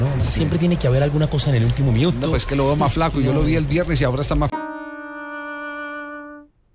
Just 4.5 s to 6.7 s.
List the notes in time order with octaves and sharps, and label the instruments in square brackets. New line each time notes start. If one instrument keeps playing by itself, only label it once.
[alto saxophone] D4 [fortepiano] D#4